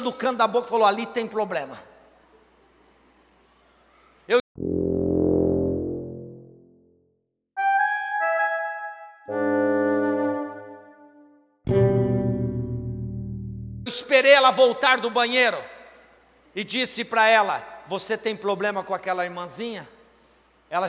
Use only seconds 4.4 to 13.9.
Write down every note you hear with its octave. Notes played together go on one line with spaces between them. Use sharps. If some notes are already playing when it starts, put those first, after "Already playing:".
F1
G5
G#5
E5
G#5
G#2 D4
D#1 B2 G3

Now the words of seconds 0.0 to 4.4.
no canto da boca falou: ali tem problema. Eu